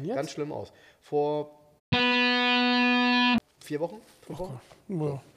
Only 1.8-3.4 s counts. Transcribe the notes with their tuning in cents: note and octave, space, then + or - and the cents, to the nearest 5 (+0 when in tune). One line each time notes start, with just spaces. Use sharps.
B3 -5